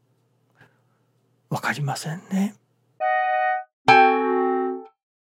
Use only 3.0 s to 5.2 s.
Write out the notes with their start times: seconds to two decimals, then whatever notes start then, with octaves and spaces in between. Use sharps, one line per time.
3.01 D#5 F#5
3.88 C4 F#4 A4 G5 G#5